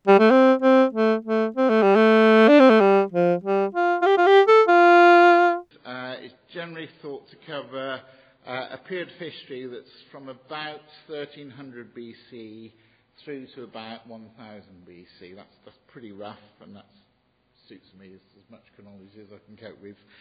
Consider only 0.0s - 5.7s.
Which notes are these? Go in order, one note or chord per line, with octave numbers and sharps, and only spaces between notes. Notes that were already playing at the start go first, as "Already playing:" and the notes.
G3
A3
C4
C4
A3
A3
C4
A3
G3
A3
D4
C4
A3
G3
F3
G3
F4
F4
G4
F4
G4
A4
F4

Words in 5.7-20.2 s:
uh, is generally thought to cover uh, a period of history that's from about 1300 BC through to about 1000 BC. That's, that's pretty rough, and that suits me as, as much chronology as I can cope with.